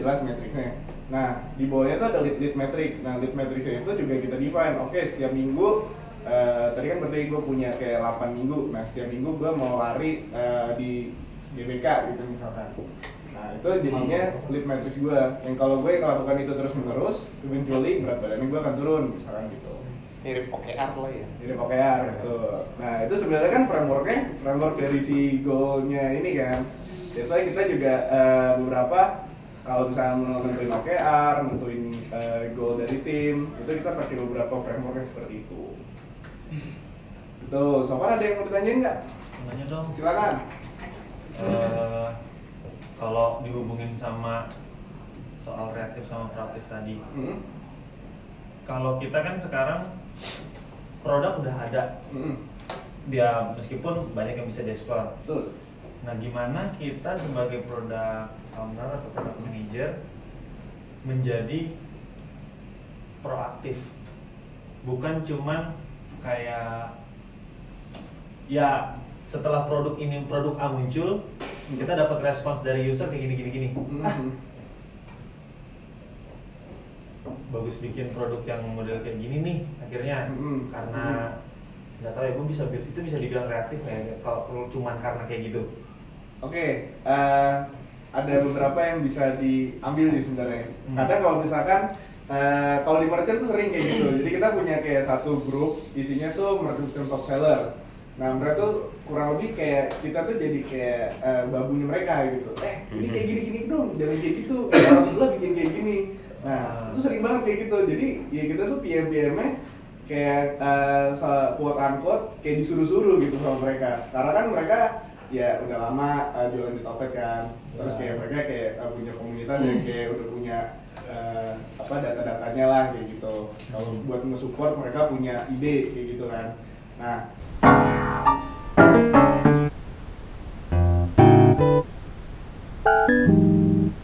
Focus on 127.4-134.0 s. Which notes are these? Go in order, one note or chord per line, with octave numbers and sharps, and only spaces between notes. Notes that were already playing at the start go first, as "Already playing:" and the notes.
G#1 C#2 B3 F5 F#5 C#6
A5 A#5 D6
A#1 E3 G3 C#4 E4 F6
A#3
C#2 C#4 D4 C#6 E6
D3
F2
A2 C#3 D#4 F#4 G5
D3 B4
A4 E5 G5 G#5 F6 F#6
B3 D4 B4 G#6 A6
G2 E3 F#3 G#3 D#4 G4